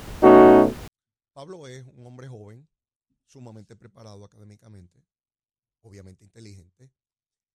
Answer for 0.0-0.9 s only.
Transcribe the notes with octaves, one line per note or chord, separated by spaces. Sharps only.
B2 A3 C#4 D#4 F#4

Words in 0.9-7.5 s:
Pablo es un hombre joven, sumamente preparado académicamente, obviamente inteligente,